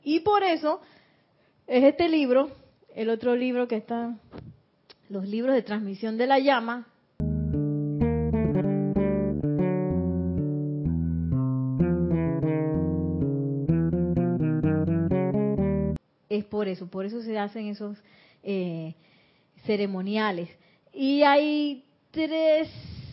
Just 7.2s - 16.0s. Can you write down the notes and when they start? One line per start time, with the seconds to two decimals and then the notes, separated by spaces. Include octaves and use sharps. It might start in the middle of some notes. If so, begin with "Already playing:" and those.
Already playing: D#2 G#3
7.53 D3
8.01 D#2 A#3
8.33 A3
8.44 F3
8.48 D3
8.55 F#3
8.64 G3
8.96 D2 G3
9.43 D3
9.59 F#3
9.90 F2
10.38 D3
10.85 E2
11.32 C3
11.79 E2 F3
12.11 E3
12.26 C#3
12.43 D#3
12.74 F2
13.21 C#3
13.68 E2 E3
13.93 F3
14.16 B2 F3
14.40 D#3
14.63 F#2 D#3
14.87 E3
15.11 C#3 F#3
15.34 G#3
15.58 D#2 G3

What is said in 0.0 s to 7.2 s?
Y por eso es este libro, el otro libro que está, los libros de transmisión de la llama,